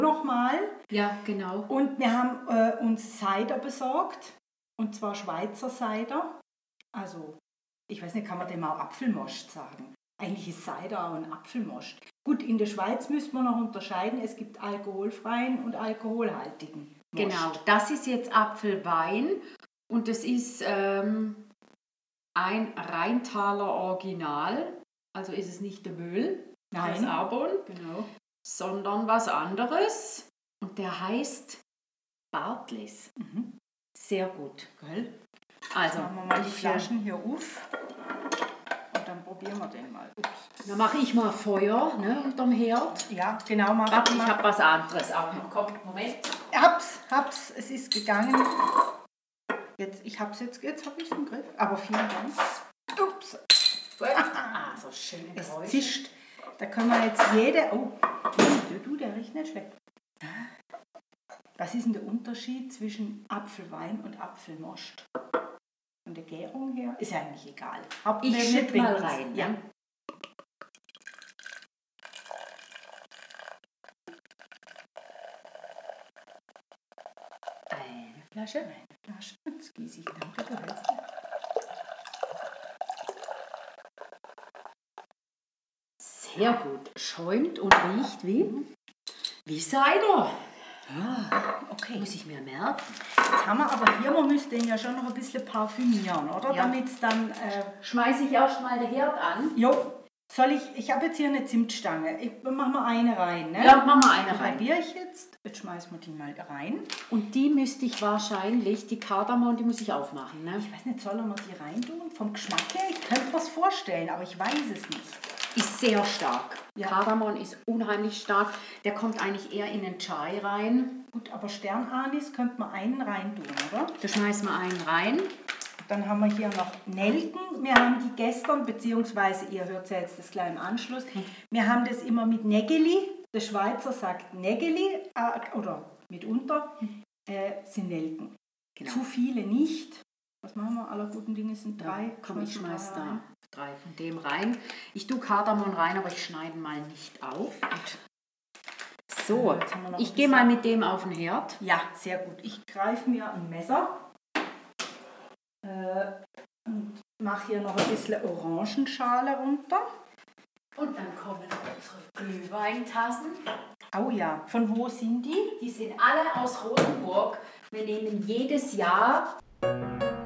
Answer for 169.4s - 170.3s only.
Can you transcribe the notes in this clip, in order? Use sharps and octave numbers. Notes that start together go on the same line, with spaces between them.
B2 C#5
C#2
A#3 C#5